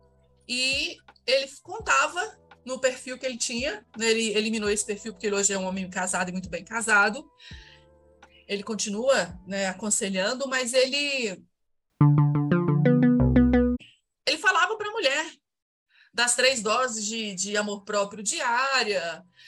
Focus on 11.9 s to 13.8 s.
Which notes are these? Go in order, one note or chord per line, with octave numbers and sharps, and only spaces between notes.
D3
D3
D3
F3
D3
B3
B3
C2
B3
B3